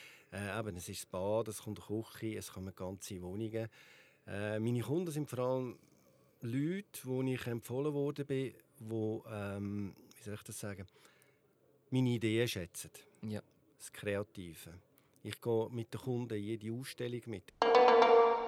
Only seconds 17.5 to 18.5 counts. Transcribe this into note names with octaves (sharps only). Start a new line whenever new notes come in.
A#3
B3
A#3
A#3